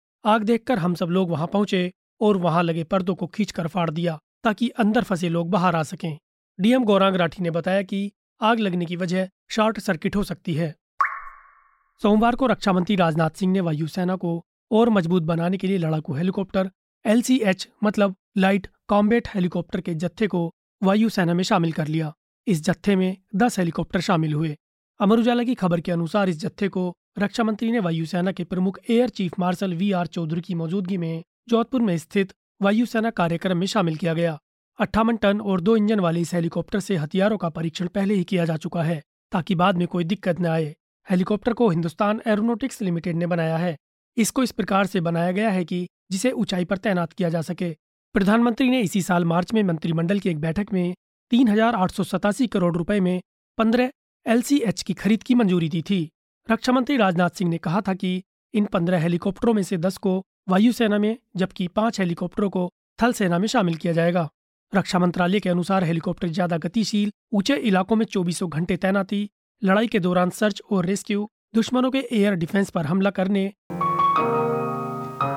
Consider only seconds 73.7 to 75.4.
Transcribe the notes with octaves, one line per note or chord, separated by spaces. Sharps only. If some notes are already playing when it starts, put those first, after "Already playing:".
Already playing: F2 D#3
C#6
C#6
C3 D#3 A#3 D#4 D#6
C#3 D#6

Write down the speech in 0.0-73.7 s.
आग देखकर हम सब लोग वहाँ पहुँचे और वहाँ लगे पर्दों को खींचकर फाड़ दिया ताकि अंदर फंसे लोग बाहर आ सकें। डीएम गौरांग राठी ने बताया कि आग लगने की वजह शॉर्ट सर्किट हो सकती है। सोमवार को रक्षा मंत्री राजनाथ सिंह ने वायुसेना को और मज़बूत बनाने के लिए लड़ाकू हेलीकॉप्टर एलसीएच मतलब लाइट कॉम्बेट हेलीकॉप्टर के जत्थे को वायुसेना में शामिल कर लिया। इस जत्थे में दस हेलीकॉप्टर शामिल हुए। अमर उजाला की खबर के अनुसार इस जत्थे को रक्षा मंत्री ने वायुसेना के प्रमुख air chief marshal V R Chaudhari की मौजूदगी में जोधपुर में स्थित वायुसेना कार्यक्रम में शामिल किया गया। अट्ठावन टन और दो इंजन वाले इस हेलीकॉप्टर से हथियारों का परीक्षण पहले ही किया जा चुका है, ताकि बाद में कोई दिक्कत न आए। हेलीकॉप्टर को हिंदुस्तान एरोनोटिक्स लिमिटेड ने बनाया है। इसको इस प्रकार से बनाया गया है कि जिसे ऊंचाई पर तैनात किया जा सके। प्रधानमंत्री ने इसी साल मार्च में मंत्रिमंडल की एक बैठक में तीन हज़ार आठ सौ सतासी करोड़ रुपए में पंद्रह एल की खरीद की मंजूरी दी थी। रक्षा मंत्री राजनाथ सिंह ने कहा था कि इन पंद्रह हेलीकॉप्टरों में से दस को वायुसेना में, जबकि पाँच हेलीकॉप्टरों को थल सेना में शामिल किया जाएगा। रक्षा मंत्रालय के अनुसार हेलीकॉप्टर ज़्यादा गतिशील, ऊँचे इलाकों में चौबीसों घंटे तैनाती, लड़ाई के दौरान सर्च और रेस्क्यू, दुश्मनों के एयर डिफेंस पर हमला करने